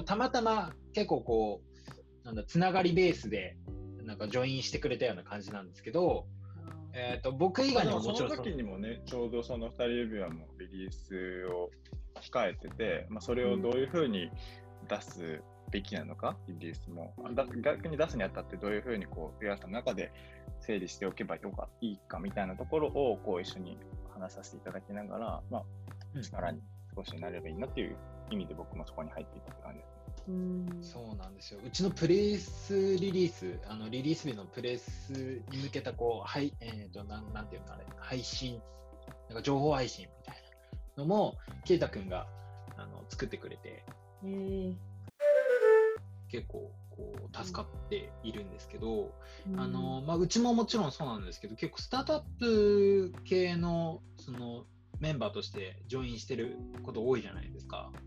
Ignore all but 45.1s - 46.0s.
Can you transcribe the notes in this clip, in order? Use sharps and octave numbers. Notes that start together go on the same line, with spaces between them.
D5
C5
B4
A4